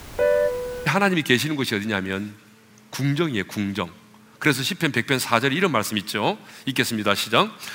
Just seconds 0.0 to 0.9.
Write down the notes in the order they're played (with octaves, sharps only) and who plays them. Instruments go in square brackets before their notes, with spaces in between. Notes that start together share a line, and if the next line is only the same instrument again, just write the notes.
[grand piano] B4 [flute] D5